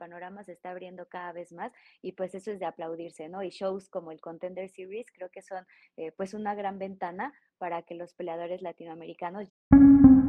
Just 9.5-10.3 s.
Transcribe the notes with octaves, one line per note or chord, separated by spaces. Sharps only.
C#4
C4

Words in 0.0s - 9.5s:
panorama se está abriendo cada vez más y pues eso es de aplaudirse, ¿no? Y shows como el Contender Series creo que son eh, pues una gran ventana para que los peleadores latinoamericanos